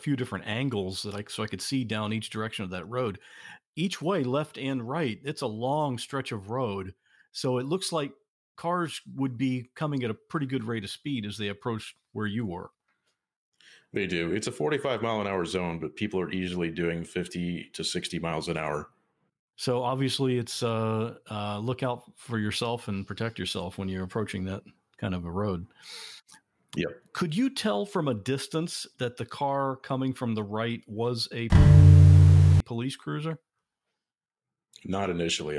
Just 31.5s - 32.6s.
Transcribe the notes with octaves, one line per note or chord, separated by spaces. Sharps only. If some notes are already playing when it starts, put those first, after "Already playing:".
F#2 D3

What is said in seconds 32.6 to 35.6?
police cruiser? Not initially.